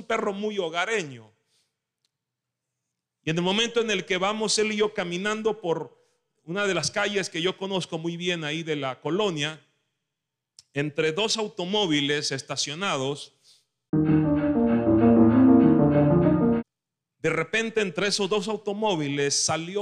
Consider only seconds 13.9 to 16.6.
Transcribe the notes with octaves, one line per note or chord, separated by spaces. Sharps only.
D#3
D#3
D4
D4
A#3
A#2
A2
A#3
A2
C4
A#3
D#3
D3
D3
F3
D#4
A#3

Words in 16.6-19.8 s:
de repente entre esos dos automóviles salió